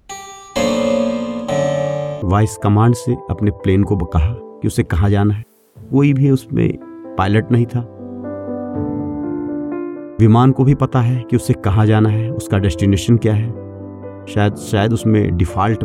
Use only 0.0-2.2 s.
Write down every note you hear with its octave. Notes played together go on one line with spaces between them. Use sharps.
G4
B1 F3 A#3 D4 C5 C#5
F#2 D3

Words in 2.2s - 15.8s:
वॉइस कमांड से अपने प्लेन को कहा। कि उसे कहा जाना है। कोई भी उसमें पायलट नहीं था। विमान को भी पता है कि उसे कहा जाना है, उसका डेस्टिनेशन क्या है। शायद शायद उसमें डिफ़ॉल्ट